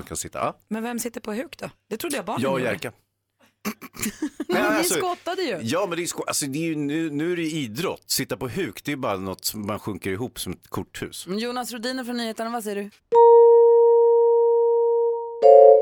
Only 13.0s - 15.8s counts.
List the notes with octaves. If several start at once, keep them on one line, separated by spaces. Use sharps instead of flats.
A#4 A#5
A4 C5 C#5 F5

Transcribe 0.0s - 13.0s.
att de kan sitta. Ja, Men vem sitter på huk då? Det trodde jag barnen jag och. Jerka. Men Nej, vi alltså- skottade ju. Ja, men det är, sko- alltså, det är ju, nu, nu är det idrott. Sitta på huk, det är bara något som man sjunker ihop som ett korthus. Jonas Rodiner från Nyheterna, vad säger du?